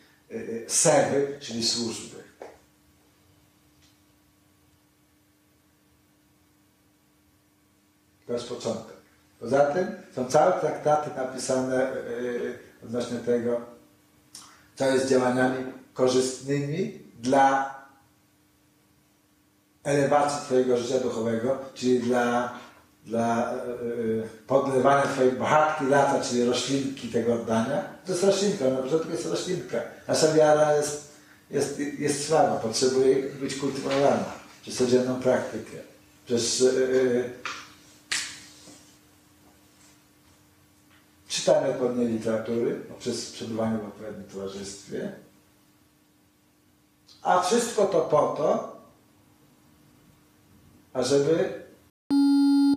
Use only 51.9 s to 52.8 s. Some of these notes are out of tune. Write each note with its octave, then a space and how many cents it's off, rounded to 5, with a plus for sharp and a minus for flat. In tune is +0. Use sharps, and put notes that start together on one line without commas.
C#4 +20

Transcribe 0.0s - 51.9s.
e, sewy, czyli służby. To jest początek. Poza tym są całe traktaty napisane odnośnie tego, co jest działaniami korzystnymi dla elewacji Twojego życia duchowego, czyli dla, dla e, podlewania Twojej bhakti lata, czyli roślinki tego oddania. To jest roślinka, na początku jest roślinka. Nasza wiara jest, jest, jest słaba, potrzebuje być kultywowana przez codzienną praktykę. Przez e, czytanie odpowiedniej literatury poprzez przebywanie w odpowiednim towarzystwie. A wszystko to po to, ażeby